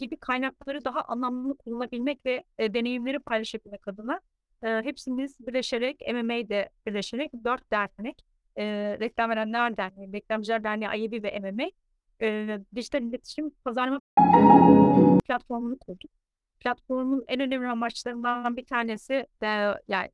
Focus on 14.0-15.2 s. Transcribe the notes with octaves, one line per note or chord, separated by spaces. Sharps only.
F2 G#5
C#3 G#3 B3 A#5
F2 G#5
C#3 G#3 B3
F#2
D#3 F#3 B3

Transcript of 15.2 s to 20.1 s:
platformunu kurduk. Platformun en önemli amaçlarından bir tanesi de yani